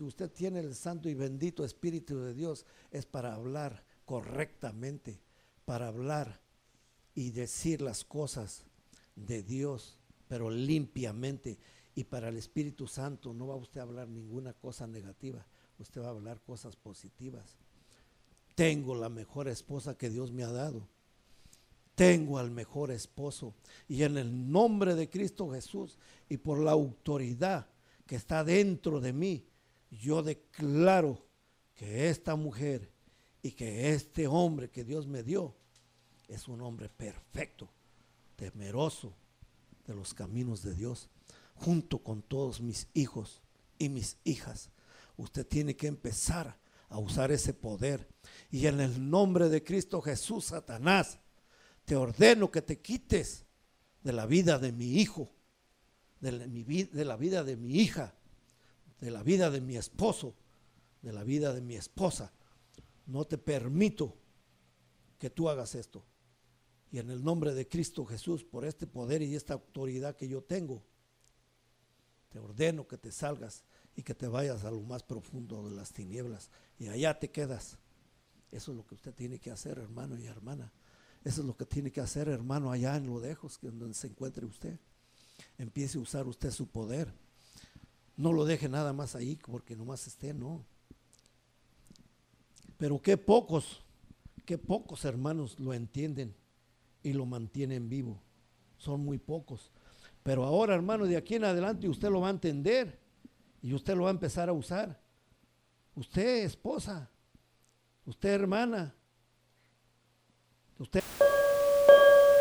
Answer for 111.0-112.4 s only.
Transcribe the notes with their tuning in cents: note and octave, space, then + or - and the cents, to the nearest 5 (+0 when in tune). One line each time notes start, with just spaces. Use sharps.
C#5 +40
C#5 +40